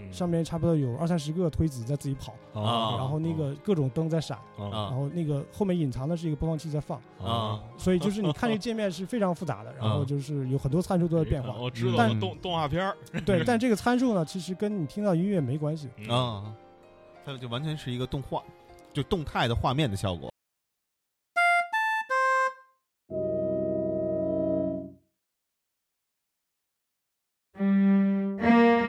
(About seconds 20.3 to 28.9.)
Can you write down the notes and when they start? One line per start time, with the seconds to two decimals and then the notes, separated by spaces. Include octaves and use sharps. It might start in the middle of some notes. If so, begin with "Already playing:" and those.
21.37 F5
21.73 A5
22.10 C5
23.12 C2 F#2 E4 D#5
27.58 G3
28.42 A#3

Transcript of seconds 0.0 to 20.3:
嗯上面差不多有二三十个推子在自己跑，啊然后那个各种灯在闪，啊啊然后那个后面隐藏的是一个播放器在放，啊所以就是你看这个界面是非常复杂的， 然后就是有很多参数都在变化。我知道但动动画片儿，对，但这个参数呢，其实跟你听到音乐没关系。嗯。啊，它就完全是一个动画，就动态的画面的效果。